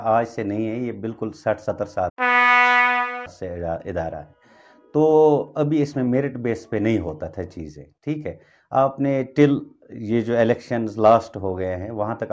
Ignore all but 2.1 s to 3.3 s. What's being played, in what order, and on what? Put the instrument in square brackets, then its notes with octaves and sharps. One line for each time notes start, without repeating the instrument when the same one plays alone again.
[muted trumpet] B3